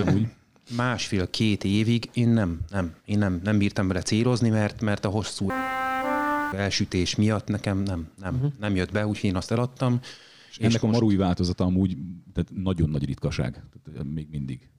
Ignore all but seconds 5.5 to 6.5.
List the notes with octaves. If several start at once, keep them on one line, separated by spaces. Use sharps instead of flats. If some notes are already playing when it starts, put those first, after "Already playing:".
Already playing: C4
D4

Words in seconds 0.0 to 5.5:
volt másfél-két évig, én nem, nem, én nem, nem bírtam bele célozni, mert, mert a hosszú